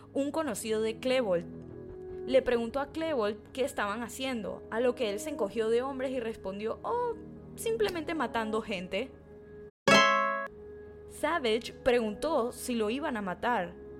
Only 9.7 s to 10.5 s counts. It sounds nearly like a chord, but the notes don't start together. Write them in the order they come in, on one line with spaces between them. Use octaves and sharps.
C#5 E5 C6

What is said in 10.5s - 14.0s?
Savage preguntó si lo iban a matar.